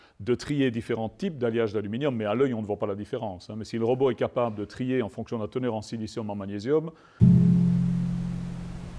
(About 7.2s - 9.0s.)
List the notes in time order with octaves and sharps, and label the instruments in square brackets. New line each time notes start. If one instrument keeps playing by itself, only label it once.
[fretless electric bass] C3 F3 G#3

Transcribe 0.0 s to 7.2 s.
de trier différents types d'alliage d'aluminium, mais à l'œil on ne voit pas la différence, hein, mais si le robot est capable de trier en fonction de la teneur en silicium, en magnésium,